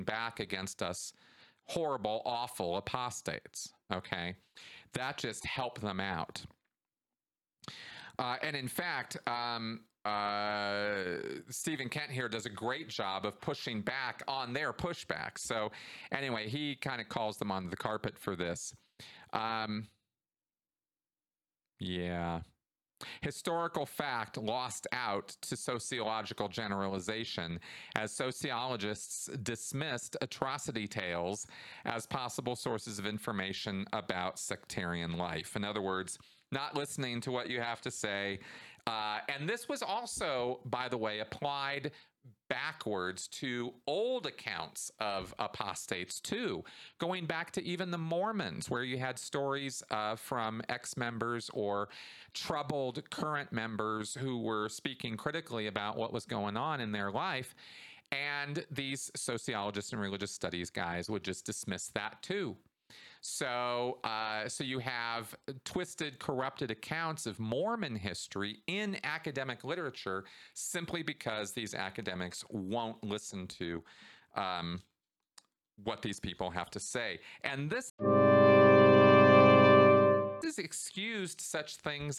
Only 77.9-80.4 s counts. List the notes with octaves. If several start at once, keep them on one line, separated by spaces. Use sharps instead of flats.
G#2 C3 G3 C5 D5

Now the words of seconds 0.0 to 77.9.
back against us horrible awful apostates okay? That just helped them out uh, and in fact um, uh, Stephen Kent here does a great job of pushing back on their pushback. So, anyway, he kind of calls them on the carpet for this. Um, yeah. Historical fact lost out to sociological generalization as sociologists dismissed atrocity tales as possible sources of information about sectarian life. In other words, not listening to what you have to say. Uh, and this was also, by the way, applied backwards to old accounts of apostates too, going back to even the Mormons, where you had stories uh, from ex members or troubled current members who were speaking critically about what was going on in their life. And these sociologists and religious studies guys would just dismiss that too. So, uh, so you have twisted, corrupted accounts of Mormon history in academic literature simply because these academics won't listen to um, what these people have to say. And this